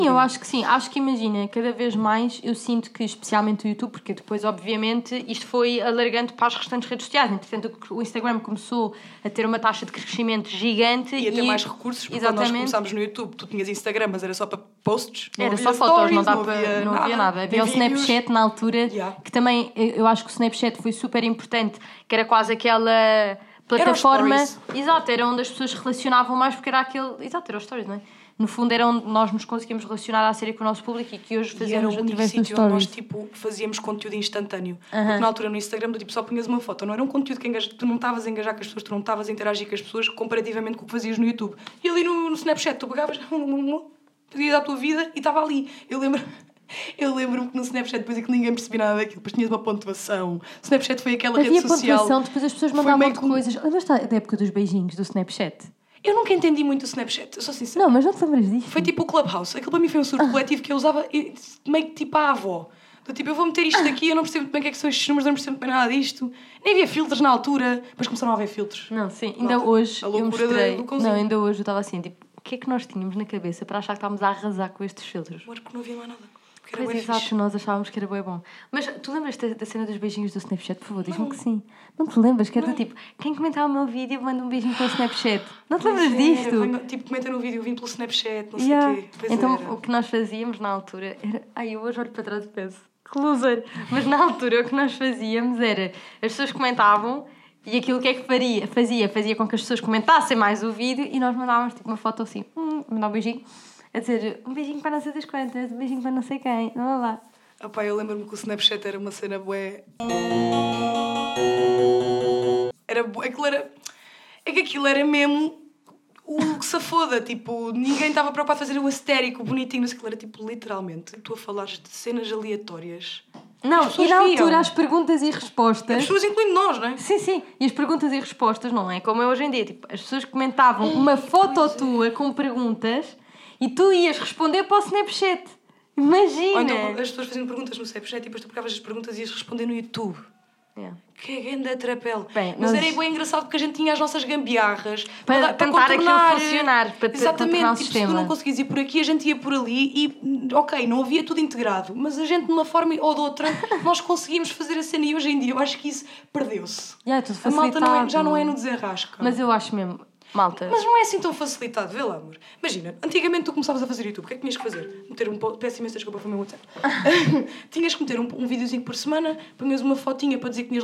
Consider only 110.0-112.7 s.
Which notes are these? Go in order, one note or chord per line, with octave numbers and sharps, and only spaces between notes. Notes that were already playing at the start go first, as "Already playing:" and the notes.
Already playing: A#3
F3 A#5
A#2
C#4
A#3
C#4
C#4
B2 A#5
B2
B2
B2
B2
B2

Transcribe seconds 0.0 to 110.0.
Sim, eu acho que sim. Acho que imagina, cada vez mais eu sinto que, especialmente o YouTube, porque depois, obviamente, isto foi alargando para as restantes redes sociais. Entretanto, o Instagram começou a ter uma taxa de crescimento gigante E a ter mais recursos, porque quando nós Exatamente. começámos no YouTube, tu tinhas Instagram, mas era só para posts. não Era só fotos, stories, não, dá para, havia não havia nada. Havia o. Snapchat na altura, Yeah. que também eu eu acho que o Snapchat foi super importante, que era quase aquela plataforma. Era. Exato, era onde as pessoas se relacionavam mais, porque era aquele. Exato, era os stories, não é? No fundo, era onde nós nos conseguimos relacionar à série com o nosso público e que hoje E era fazemos o único sítio onde nós tipo, fazíamos conteúdo instantâneo. Porque na altura no Instagram tu tipo, só punhas uma foto. Não era um conteúdo que engaja... tu não estavas a engajar com as pessoas, tu não estavas a interagir com as pessoas comparativamente com o que fazias no YouTube. E ali no, no Snapchat tu pegavas, pedias a tua vida e estava ali. Eu lembro. Eu lembro-me que no Snapchat depois é que ninguém percebia nada daquilo, depois tinhas uma pontuação. O Snapchat foi aquela Havia rede social. pontuação, depois as pessoas mandavam que coisas. Lembras-te da época dos beijinhos do Snapchat? Eu nunca entendi muito o Snapchat, eu sou sincera. Não, mas não te lembras disto? Foi tipo o Clubhouse. Aquilo para mim foi um surto coletivo que eu usava meio que tipo a avó. Do tipo, eu vou meter isto aqui, eu não percebo muito bem o que é que são estes números, eu não percebo muito bem nada disto. Nem havia filtros na altura, depois começaram a haver filtros. Não, sim, ainda Malta, hoje a eu loucura mostrei. do cãozinho. Não, ainda hoje eu estava assim, tipo, o que é que nós tínhamos na cabeça para achar que estávamos a arrasar com estes filtros? Amor, porque não havia mais nada. Porque era Pois exato, fixe. nós achávamos que era bem bom. Mas tu lembras da, da cena dos beijinhos do Snapchat? Por favor, diz-me que sim. Não te lembras? Que era do tipo, quem comentar o meu vídeo manda um beijinho pelo Snapchat. Não te lembras é, disto? venho- tipo, comenta no vídeo, vim pelo Snapchat, não sei o Yeah. quê. Pois Então, era. o que nós fazíamos na altura era. Ai, eu hoje olho para trás e penso, que loser! Mas na altura o que nós fazíamos era. As pessoas comentavam e aquilo que é que faria, fazia? Fazia com que as pessoas comentassem mais o vídeo e nós mandávamos tipo uma foto assim, hum, mandar um beijinho, a dizer um beijinho para não sei das quantas, um beijinho para não sei quem, lá lá lá. Eu lembro-me que o Snapchat era uma cena bué...